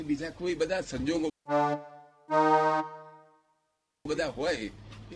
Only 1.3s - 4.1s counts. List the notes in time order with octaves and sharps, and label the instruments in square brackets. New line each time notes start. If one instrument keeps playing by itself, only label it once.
[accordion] D3 D4
D#3 D#4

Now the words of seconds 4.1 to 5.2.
બધા હોય એ